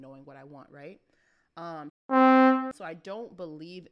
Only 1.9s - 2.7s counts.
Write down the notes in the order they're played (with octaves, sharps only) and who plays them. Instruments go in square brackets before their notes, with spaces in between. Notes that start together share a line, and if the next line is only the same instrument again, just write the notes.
[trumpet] C4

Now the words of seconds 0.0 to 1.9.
knowing what I want, right? Um,